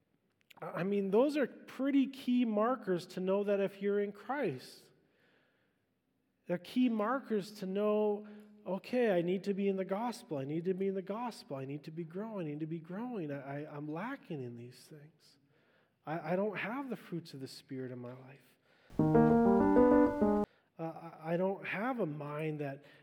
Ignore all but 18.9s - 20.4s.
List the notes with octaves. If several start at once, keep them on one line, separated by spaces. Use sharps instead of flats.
D#3
A#3
A#3
G3
D4
B3
D4
D4
G#3